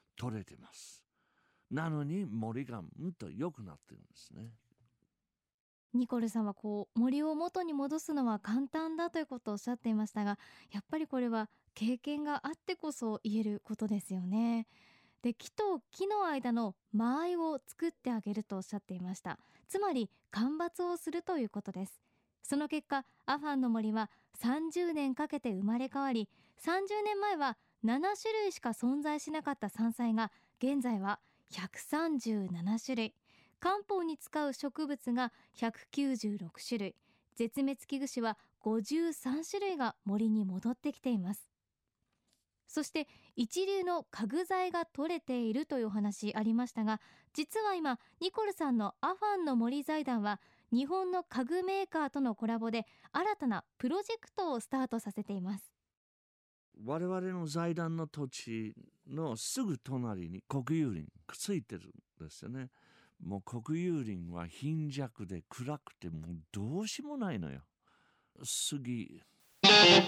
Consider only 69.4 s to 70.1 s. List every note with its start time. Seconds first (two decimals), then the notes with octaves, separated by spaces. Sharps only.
69.65 G3
69.69 G#3
69.83 F3
69.91 G3